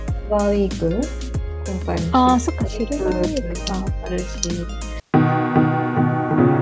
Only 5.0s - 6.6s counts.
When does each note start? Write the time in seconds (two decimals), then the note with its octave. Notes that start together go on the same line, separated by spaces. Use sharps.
5.14 B2 D#3
5.56 B2 D#3
5.96 B2 D#3
6.31 D#3
6.38 A#2 C#3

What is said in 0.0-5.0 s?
シルバーウィーク？今回のあーそっかシルバーウィークかあるし、